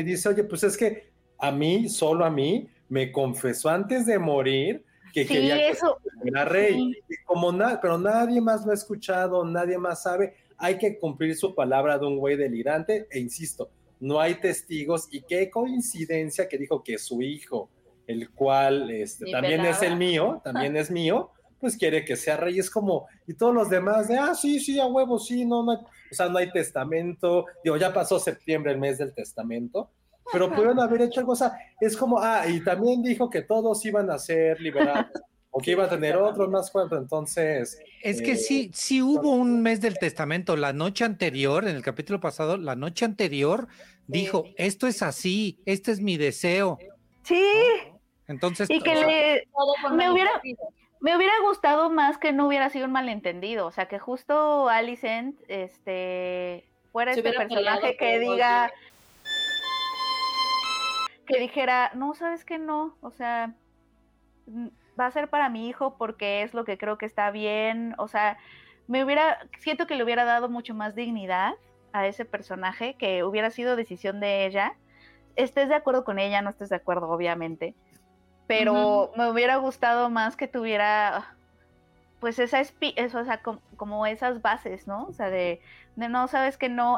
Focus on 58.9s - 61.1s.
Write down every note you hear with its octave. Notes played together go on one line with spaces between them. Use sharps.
A6
C6
C6
C6
E6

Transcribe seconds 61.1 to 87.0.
que dijera, no, sabes que no, o sea, mm, va a ser para mi hijo porque es lo que creo que está bien, o sea, me hubiera, siento que le hubiera dado mucho más dignidad a ese personaje, que hubiera sido decisión de ella, estés de acuerdo con ella, no estés de acuerdo, obviamente, pero me hubiera gustado más que tuviera pues esa espi- eso, o sea, com- como esas bases, ¿no? O sea, de, de no, sabes que no,